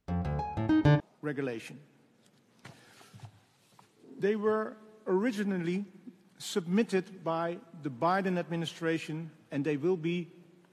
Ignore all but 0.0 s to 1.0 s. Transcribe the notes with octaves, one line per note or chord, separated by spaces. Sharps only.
F2
D2
G#5
A2
D#4
D3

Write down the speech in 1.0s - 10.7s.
Regulation. They were originally submitted by the Biden administration and they will be